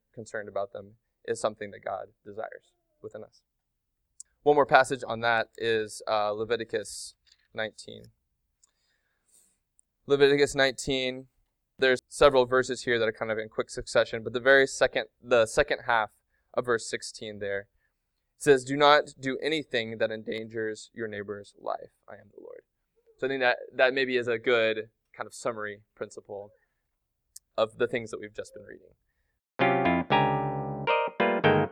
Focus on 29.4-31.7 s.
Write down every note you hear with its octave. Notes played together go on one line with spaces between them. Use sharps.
C3 F#3 C#4 F4 G4
F2 E4 F4
C#2 D3 G4 G#5 A#5
A#4 C5 D5 D#5
G3 A3 A#3 F4 B4
G1 D#3 G#3 A#3 A4 G5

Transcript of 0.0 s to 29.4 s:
concerned about them, is something that God desires within us. One more passage on that is uh, Leviticus 19. Leviticus 19. There's several verses here that are kind of in quick succession, but the very second, the second half of verse 16 there says, "Do not do anything that endangers your neighbor's life. I am the Lord." So I think that that maybe is a good kind of summary principle of the things that we've just been reading.